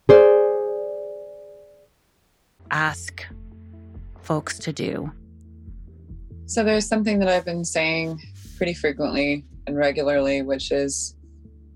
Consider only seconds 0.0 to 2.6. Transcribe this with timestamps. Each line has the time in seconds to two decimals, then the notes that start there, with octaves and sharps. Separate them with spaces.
0.09 G#4 C5 D5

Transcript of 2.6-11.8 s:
ask folks to do so there's something that I've been saying pretty frequently and regularly, which is